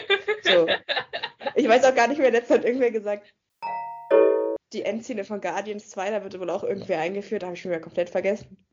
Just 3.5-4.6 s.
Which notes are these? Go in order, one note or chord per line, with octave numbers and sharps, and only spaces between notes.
F5 A#5
E4 G4 A4 B4 C#5 D#5